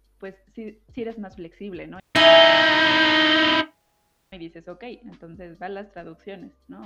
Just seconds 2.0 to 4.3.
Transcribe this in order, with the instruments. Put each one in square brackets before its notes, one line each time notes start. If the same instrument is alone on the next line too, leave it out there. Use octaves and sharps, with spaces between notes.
[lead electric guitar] D#4 E4 [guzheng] E5 G#5